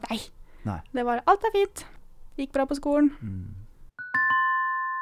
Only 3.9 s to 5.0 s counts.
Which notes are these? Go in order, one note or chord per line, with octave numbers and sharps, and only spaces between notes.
F#6
C6 A6
C6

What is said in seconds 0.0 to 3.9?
Nei. Nei. Det var Alt er fint. Gikk bra på skolen. Mm.